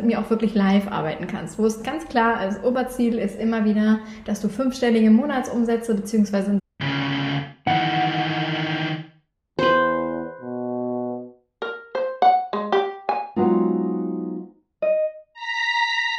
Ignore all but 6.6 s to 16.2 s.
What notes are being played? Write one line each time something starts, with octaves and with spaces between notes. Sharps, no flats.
D2 C#3
D#3 E3 F#5
E2 B4 C5
B2
A#4
C5
F#5
G#3
G4
G#5
F#3 G#3 B3 C4 D#4 F4
D#5
A#5 B6